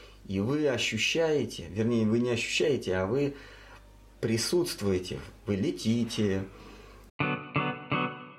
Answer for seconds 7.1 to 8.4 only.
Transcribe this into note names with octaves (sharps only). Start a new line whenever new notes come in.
D3 F#3 B3
D3 F#3 B3
D3 F#3 B3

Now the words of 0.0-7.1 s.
и вы ощущаете, вернее, вы не ощущаете, а вы присутствуете, вы летите,